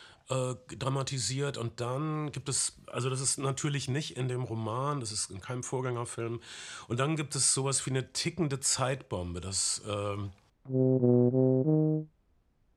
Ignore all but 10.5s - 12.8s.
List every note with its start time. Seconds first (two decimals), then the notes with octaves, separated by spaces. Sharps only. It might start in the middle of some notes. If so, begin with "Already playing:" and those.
10.68 C3
11.00 B2
11.32 C3
11.64 D#3